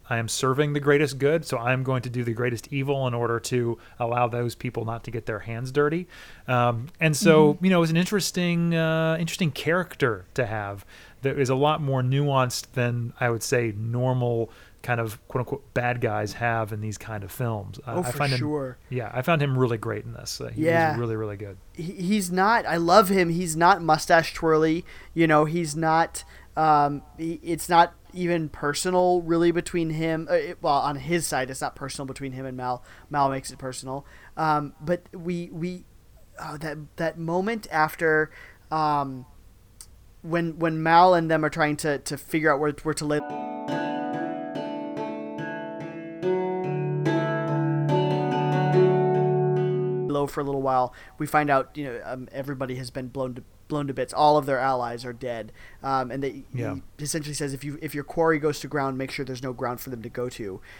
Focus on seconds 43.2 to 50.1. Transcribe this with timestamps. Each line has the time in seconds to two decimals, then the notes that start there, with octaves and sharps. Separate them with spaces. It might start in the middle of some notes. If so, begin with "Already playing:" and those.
Already playing: B3 D4
43.30 A3
43.68 E3 B3 D4
44.13 E3
44.55 A3 D4
44.97 A3
45.38 E3
45.80 E3
46.23 F#3
46.64 D3
47.05 E3 A3 E4
47.48 D3
47.89 F#3 D4
48.11 B3
48.31 D3 D4
48.52 F#3 F#4
48.72 F#3 A3 F#4
49.14 D3
49.56 B3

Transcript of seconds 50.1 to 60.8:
low for a little while, we find out you know um, everybody has been blown to blown to bits. All of their allies are dead, um, and they, Yeah. he essentially says if you if your quarry goes to ground, make sure there's no ground for them to go to.